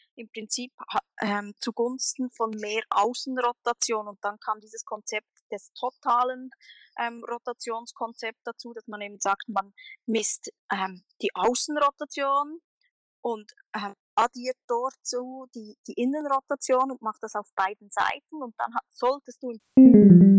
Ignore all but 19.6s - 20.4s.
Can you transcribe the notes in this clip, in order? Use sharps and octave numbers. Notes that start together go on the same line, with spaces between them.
C4
A#3
G#3
G3
F3
G3